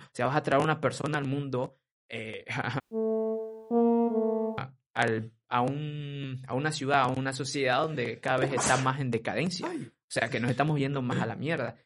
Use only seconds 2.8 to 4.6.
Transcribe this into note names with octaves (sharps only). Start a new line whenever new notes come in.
A3
A#3
A3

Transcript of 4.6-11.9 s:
al- a, un, a una ciudad, a una sociedad donde cada vez está más en decadencia. O sea, que nos estamos yendo más a la mierda.